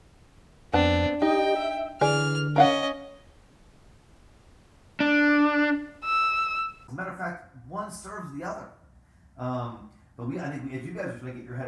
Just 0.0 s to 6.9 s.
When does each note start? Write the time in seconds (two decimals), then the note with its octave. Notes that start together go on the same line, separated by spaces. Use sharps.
0.73 F2 B3 C4 D4 A5
1.22 D#4 G4 D#5 G5
1.56 E5
2.01 D3 E3 G#4 D5 F6
2.56 C#4 A#4 D#5 F5 F#5
5.00 D4
6.04 E6